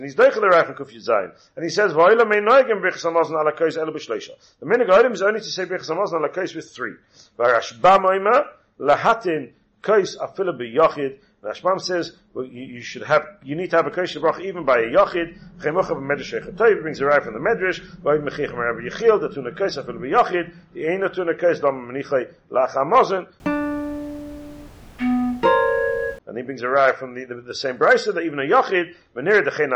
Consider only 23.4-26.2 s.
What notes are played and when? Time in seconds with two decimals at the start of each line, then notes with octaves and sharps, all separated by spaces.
23.46 D4
24.99 B3
25.43 A#4 C5 C#5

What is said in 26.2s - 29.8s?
and he brings a right from the, the, the same brisa that even a yachid and